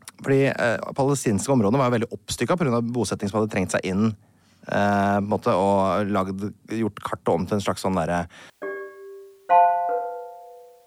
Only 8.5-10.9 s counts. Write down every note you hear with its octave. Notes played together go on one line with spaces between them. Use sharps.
G4 D5
C5 F5 A5 C6
B4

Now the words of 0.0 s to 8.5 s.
Fordi eh, palestinske områder var jo veldig oppstykka pga. bosetting som hadde trengt seg inn. En måte, og lagd, gjort kartet om til en slags sånn derre